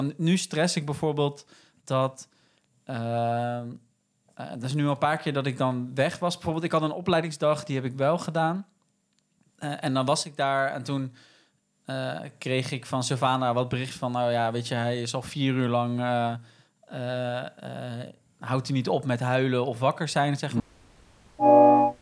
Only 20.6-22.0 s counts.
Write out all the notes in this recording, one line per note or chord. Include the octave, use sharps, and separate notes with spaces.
B2 D4 D5 G#5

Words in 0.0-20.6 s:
Want nu stress ik bijvoorbeeld dat... eh, dat is nu al een paar keer dat ik dan weg was. Bijvoorbeeld, ik had een opleidingsdag, die heb ik wel gedaan. Eh, en dan was ik daar en toen eh, kreeg ik van Sylvana wat bericht van... nou ja, weet je, hij is al vier uur lang... eh, eh, eh, houdt hij niet op met huilen of wakker zijn, zeg Hmm.